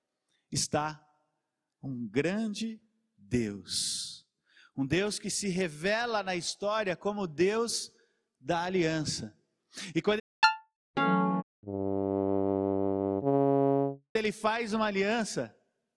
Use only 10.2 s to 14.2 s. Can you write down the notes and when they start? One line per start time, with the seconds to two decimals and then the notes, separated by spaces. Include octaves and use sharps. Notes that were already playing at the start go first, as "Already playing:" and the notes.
10.43 A5 F6
10.97 E3 F#3 A3 C#4 F5
11.65 G2
13.22 C#3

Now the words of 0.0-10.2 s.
está um grande Deus. Um Deus que se revela na história como Deus da aliança. E quando